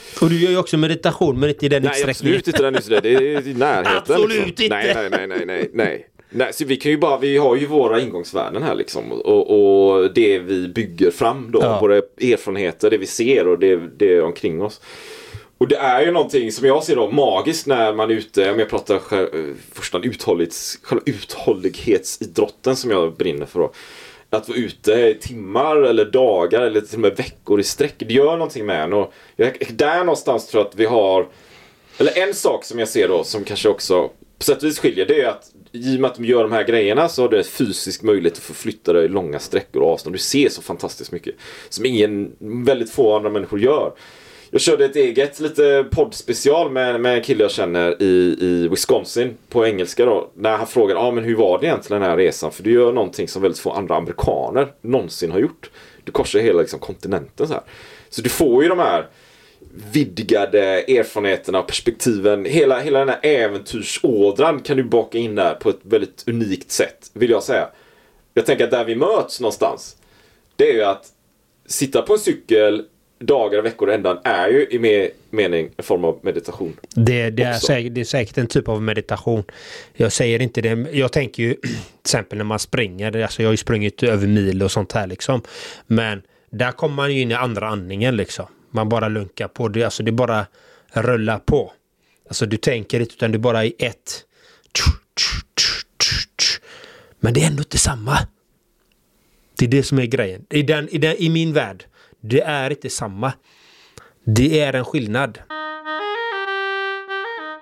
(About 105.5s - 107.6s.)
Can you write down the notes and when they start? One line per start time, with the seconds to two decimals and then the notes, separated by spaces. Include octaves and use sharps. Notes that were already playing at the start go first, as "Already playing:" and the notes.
Already playing: D#4
105.85 D#4
106.00 G#4
106.15 A#4
106.32 G4
106.46 G4
107.09 G4
107.25 A#4
107.39 D#4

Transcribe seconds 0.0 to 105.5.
Och du gör ju också meditation men inte i den Nej, utsträckningen. absolut inte den det. Är i närheten. Absolut liksom. inte. Nej, nej, nej, nej, nej, nej. Nej, så vi kan ju bara, vi har ju våra ingångsvärden här liksom. Och, och det vi bygger fram då. Ja. Våra erfarenheter, det vi ser och det, det är omkring oss. Och det är ju någonting som jag ser då magiskt när man är ute, om jag pratar själv, först uthållighets, själva uthållighetsidrotten som jag brinner för då. Att vara ute i timmar eller dagar eller till och med veckor i sträck. Det gör någonting med en. Och jag, där någonstans tror jag att vi har eller en sak som jag ser då som kanske också på sätt och vis skiljer det är att i och med att de gör de här grejerna så har du fysisk möjlighet att förflytta dig långa sträckor och avstånd. Du ser så fantastiskt mycket. Som ingen, väldigt få andra människor gör. Jag körde ett eget lite poddspecial med, med en kille jag känner i, i Wisconsin på engelska då. När han frågade ah, men hur var det egentligen den här resan? För du gör någonting som väldigt få andra amerikaner någonsin har gjort. Du korsar hela liksom, kontinenten så här. Så du får ju de här vidgade erfarenheterna och perspektiven. Hela, hela den här äventyrsådran kan du baka in där på ett väldigt unikt sätt, vill jag säga. Jag tänker att där vi möts någonstans, det är ju att sitta på en cykel dagar, veckor ändan är ju i mer mening en form av meditation. Det, det, är säkert, det är säkert en typ av meditation. Jag säger inte det. Jag tänker ju till exempel när man springer. Alltså jag har ju sprungit över mil och sånt här liksom. Men där kommer man ju in i andra andningen liksom. Man bara lunkar på det. Alltså det bara rullar på. Alltså du tänker inte utan du bara i ett. Men det är ändå inte samma. Det är det som är grejen. I, den, i, den, I min värld. Det är inte samma. Det är en skillnad.